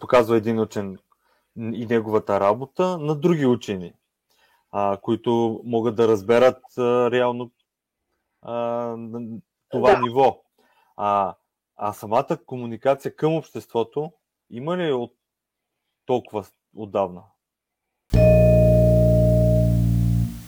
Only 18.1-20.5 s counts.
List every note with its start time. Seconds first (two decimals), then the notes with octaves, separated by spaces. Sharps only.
18.14 A#1 A4 D#5